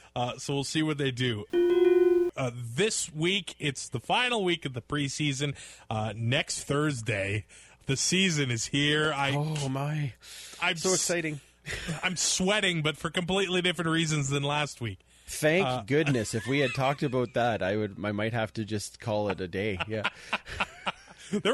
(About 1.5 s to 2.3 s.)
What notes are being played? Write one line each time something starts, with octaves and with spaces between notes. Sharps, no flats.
F4
F#4
F4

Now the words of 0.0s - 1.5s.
Uh, so we'll see what they do.